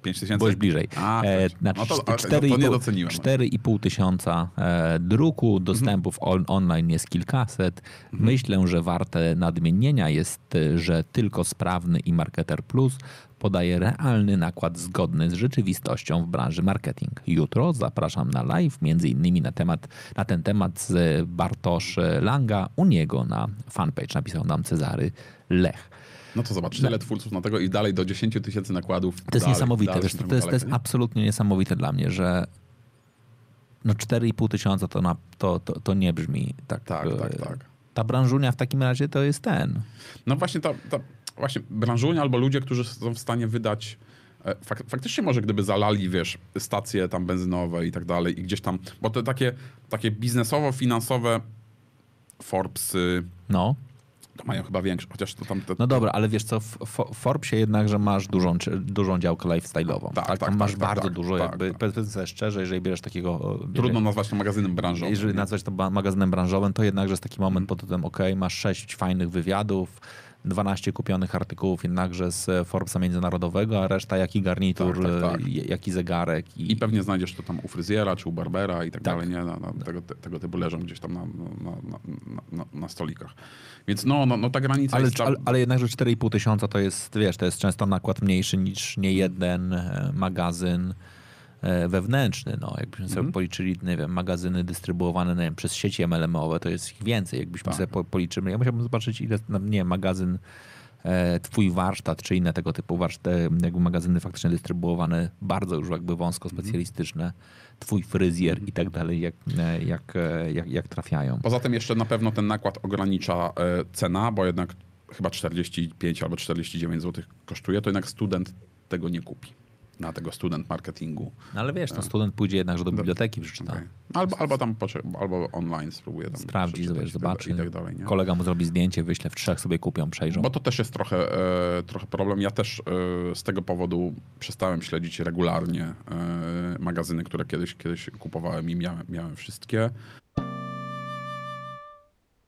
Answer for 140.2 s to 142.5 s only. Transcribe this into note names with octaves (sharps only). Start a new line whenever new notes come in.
C3 F#3 A#3 D5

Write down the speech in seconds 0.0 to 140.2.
5 tysięcy. Byłeś bliżej. A, E, tak. znaczy no to, nie pół- doceniłem. 4,5 tysiąca e, druku, dostępów on, online jest kilkaset. Myślę, że warte nadmienienia jest, e, że tylko sprawny i Marketer Plus podaje realny nakład zgodny z rzeczywistością w branży marketing. Jutro zapraszam na live, między innymi na, temat, na ten temat z Bartosz Langa u niego na fanpage. Napisał nam Cezary Lech. No to zobacz, tyle twórców na tego i dalej do 10 tysięcy nakładów. To jest dalej, niesamowite, dalej wiesz, to, to, jest, to jest absolutnie niesamowite dla mnie, że no 4,5 tysiąca to, na, to, to, to nie brzmi tak. Tak, e, tak, tak. Ta branżunia w takim razie to jest ten. No właśnie ta, ta właśnie branżunia albo ludzie, którzy są w stanie wydać e, fak, faktycznie może gdyby zalali, wiesz, stacje tam benzynowe i tak dalej i gdzieś tam, bo te takie, takie biznesowo-finansowe Forbesy No. To mają chyba większe, chociaż to tam... Te, No dobra, ale wiesz co, w Fo- Forbesie jednakże masz dużą, dużą działkę lifestyle'ową. Tak, tak, Tam tak, masz tak, bardzo tak, dużo, tak, jakby, tak. powiedzmy szczerze, jeżeli bierzesz takiego... Trudno nazwać to magazynem branżowym. Jeżeli nazwać to magazynem branżowym, to jednakże jest taki moment Mhm. pod tytułem OK, masz sześć fajnych wywiadów, 12 kupionych artykułów jednakże z Forbesa międzynarodowego, a reszta jaki garnitur, Tak, tak, tak. e, jaki zegarek. I, I pewnie znajdziesz to tam u fryzjera czy u barbera i tak, Tak. dalej, nie? Na, na, tego, te, tego typu leżą gdzieś tam na, na, na, na, stolikach. Więc no, no, no ta granica ale, jest... ale, ale jednakże 4,5 tysiąca to jest, wiesz, to jest często nakład mniejszy niż nie jeden e, magazyn wewnętrzny. No, jakbyśmy Mhm. sobie policzyli, nie wiem, magazyny dystrybuowane nie wiem, przez sieci MLM-owe, to jest ich więcej. Jakbyśmy Tak. sobie po, policzyli, ja musiałbym zobaczyć, ile, no, nie wiem, magazyn e, twój warsztat, czy inne tego typu warsztat, jakby magazyny faktycznie dystrybuowane bardzo już jakby wąsko Mhm. specjalistyczne, twój fryzjer i tak dalej, jak, e, jak, e, jak, jak trafiają. Poza tym jeszcze na pewno ten nakład ogranicza e, cena, bo jednak chyba 45 albo 49 zł kosztuje, to jednak student tego nie kupi. Na tego student marketingu. No ale wiesz, to student pójdzie jednakże do biblioteki, przeczyta. Okej. Albo, albo tam albo online spróbuje tam sprawdzi, przeczytać zobacz, i tak zobaczy. I tak dalej, nie? Kolega mu zrobi zdjęcie, wyśle w trzech, sobie kupią, przejrzą. Bo to też jest trochę, e, trochę problem. Ja też e, z tego powodu przestałem śledzić regularnie e, magazyny, które kiedyś, kiedyś kupowałem i miałem, miałem wszystkie,